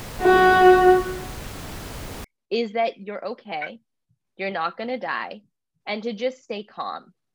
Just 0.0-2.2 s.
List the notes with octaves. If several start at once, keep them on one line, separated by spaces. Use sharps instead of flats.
F#4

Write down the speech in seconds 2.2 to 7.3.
is that you're okay you're not going to die and to just stay calm.